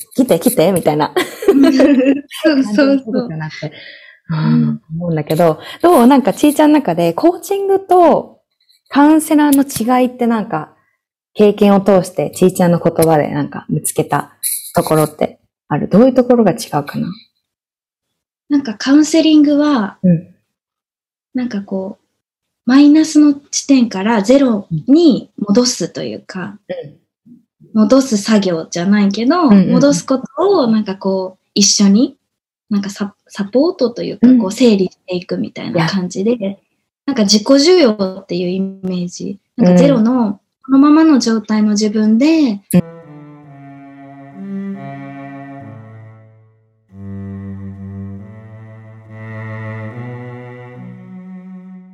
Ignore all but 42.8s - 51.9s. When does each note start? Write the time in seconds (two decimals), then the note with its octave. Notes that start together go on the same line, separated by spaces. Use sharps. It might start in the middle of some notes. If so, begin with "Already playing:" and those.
Already playing: E3
43.05 D3
43.48 C#3
44.35 G3
44.77 C#3
45.64 A2
46.93 G2
47.79 G2
48.22 A2
49.08 A2
49.94 B2
50.81 F#3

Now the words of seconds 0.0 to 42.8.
来て来て、みたいな。そうそうそう。うん、思うんだけど、どう？なんかちーちゃんの中で、コーチングとカウンセラーの違いってなんか、経験を通してちーちゃんの言葉でなんか見つけたところってある。どういうところが違うかな？なんかカウンセリングは、うん、なんかこう、マイナスの地点からゼロに戻すというか、戻す作業じゃないけど、戻すことをなんかこう、一緒に、なんかサポートというか、こう整理していくみたいな感じで、なんか自己需要っていうイメージ、なんかゼロの、このままの状態の自分で、